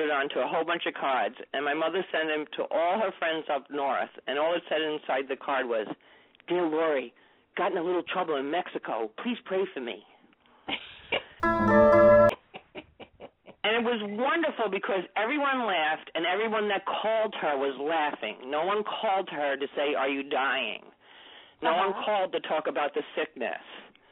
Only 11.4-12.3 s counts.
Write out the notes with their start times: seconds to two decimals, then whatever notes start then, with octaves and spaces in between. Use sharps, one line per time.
11.43 A2 E4
11.59 G#2
11.68 A4 D5
11.76 A2
11.92 A2 E4